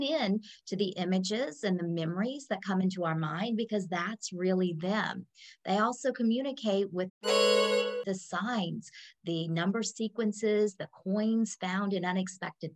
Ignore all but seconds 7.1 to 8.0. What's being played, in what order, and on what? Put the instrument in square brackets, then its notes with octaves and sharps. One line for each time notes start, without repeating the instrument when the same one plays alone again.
[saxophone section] G#3 A4 [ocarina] B4 [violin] C#5 F#6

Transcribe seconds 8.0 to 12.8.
the signs, the number sequences, the coins found in unexpected